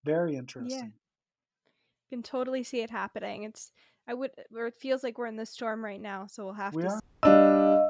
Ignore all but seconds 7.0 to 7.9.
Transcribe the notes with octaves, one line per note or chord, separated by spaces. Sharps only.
G3 D4 D#5 F5 E6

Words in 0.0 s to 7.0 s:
Very interesting. Yeah. You can totally see it happening. It's, I would, or it feels like we're in the storm right now. So we'll have we to are.